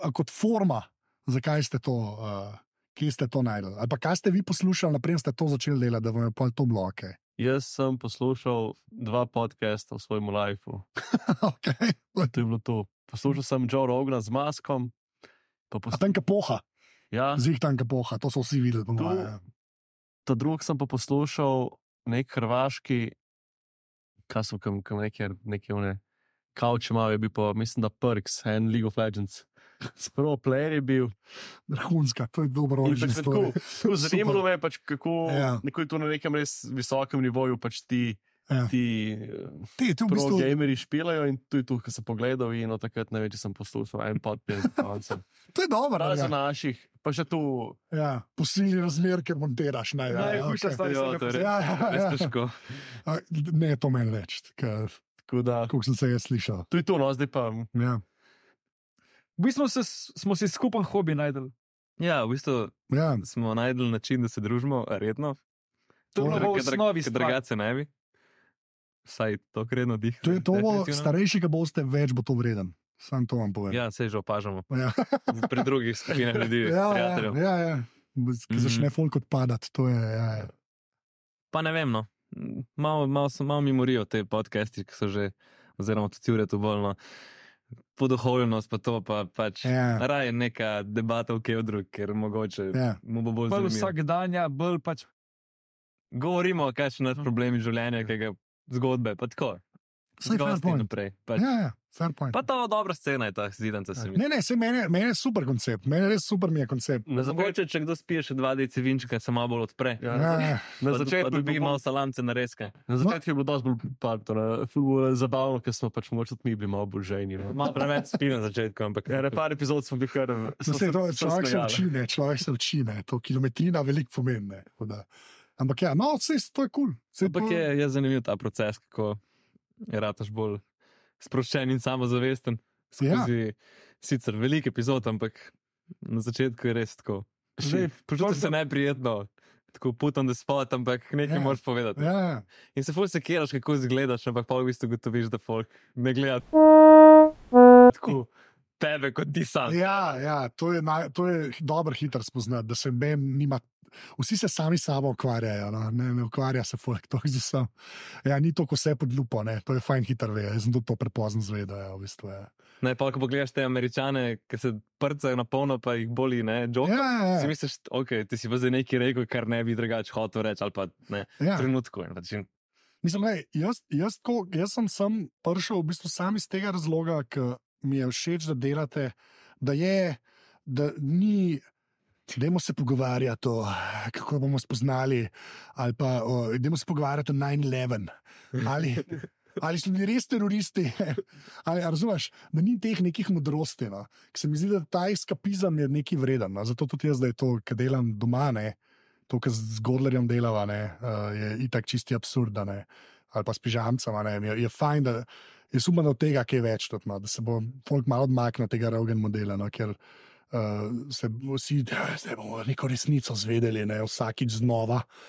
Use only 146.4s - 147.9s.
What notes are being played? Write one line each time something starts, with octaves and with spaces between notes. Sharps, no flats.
D#4
B3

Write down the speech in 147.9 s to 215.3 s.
tako tebe kot ti sam. Ja, ja, to je, naj, to je dobro hitro spoznati, da se ben nima. Vsi se sami sabo ukvarjajo, no? ne, ne ukvarja se folk to z vsem. Ja, ni to, ko se pod lupo, ne? to je fajn hitro ve, jaz sem tudi to prepozno zvedel. Ja, v bistvu, ja. Ne, pa ko pogledaš te američane, ki se prcajo na polno, pa jih boli, ne, Ja, joke. ja, Si ja, misliš, ok, ti si pa zdaj nekaj rekel, kar ne bi drugače hotel reči, ali pa ne, ja. trenutku. in Pač, Mislim, lej, jaz, jaz, ko, jaz sem sem prišel v bistvu sam iz tega razloga, ker mi je všeč, da delate, da je, da ni. Dajmo se pogovarjati o kako bomo spoznali, ali pa dajmo se pogovarjati o 9-11. Ali, ali so bili res teroristi, ali razumeš, da ni teh nekih modrosti. No. Ker Se mi zdi, da ta eskapizem je nekaj vreden. No. Zato tudi jaz, da je to, kar delam doma, ne, to, kar z Godlerjem delava, ne, uh, je itak čisti absurd, ne, ali pa s pižamcem. Je, je fajn, da je upam, da od tega kaj več, tudi, no, da se bo folk malo odmaknil od tega Rogan modela. No, ker, Uh, se vsi, da bomo neko resnico zvedeli, ne, vsakič znova,